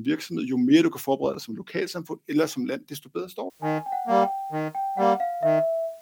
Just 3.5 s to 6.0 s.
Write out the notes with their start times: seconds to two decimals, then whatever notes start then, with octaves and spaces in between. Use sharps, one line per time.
3.62 D#3 G#5
3.86 G5
3.92 F#5
4.07 G3 A#3
4.22 G5
4.52 D#3
4.75 G5
4.97 G3 A#3 F#5
5.20 F5
5.43 D#3 E5